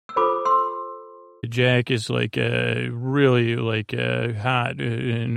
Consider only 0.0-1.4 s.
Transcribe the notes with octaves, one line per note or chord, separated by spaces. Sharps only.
E6
F4 A4 C5 B5 D6
C6 E6